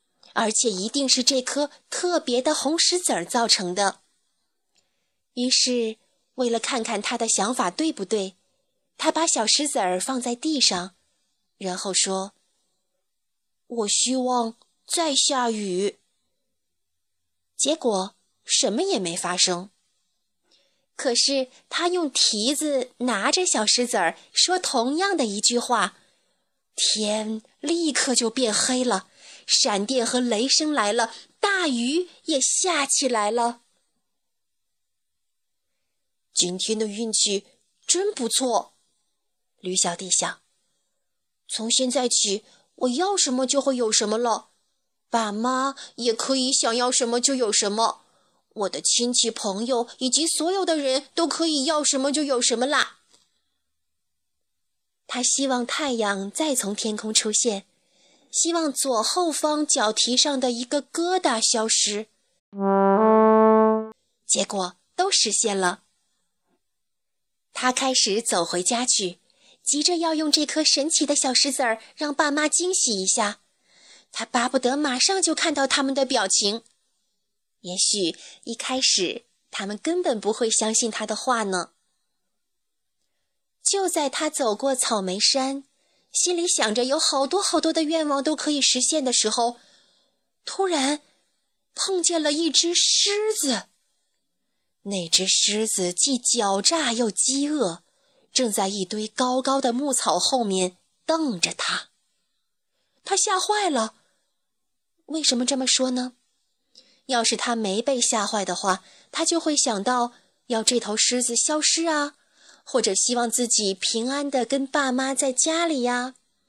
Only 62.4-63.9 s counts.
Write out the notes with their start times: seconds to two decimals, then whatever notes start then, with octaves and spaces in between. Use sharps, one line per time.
62.55 G3
62.98 A3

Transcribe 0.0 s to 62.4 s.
而且一定是这颗特别的红石子儿造成的。于是，为了看看他的想法对不对，他把小石子儿放在地上，然后说：“我希望。”再下雨，结果什么也没发生。可是他用蹄子拿着小石子儿，说同样的一句话，天立刻就变黑了，闪电和雷声来了，大雨也下起来了。今天的运气真不错，驴小弟想。从现在起，我要什么就会有什么了。爸妈也可以想要什么就有什么，我的亲戚朋友以及所有的人都可以要什么就有什么啦。他希望太阳再从天空出现，希望左后方脚蹄上的一个疙瘩消失，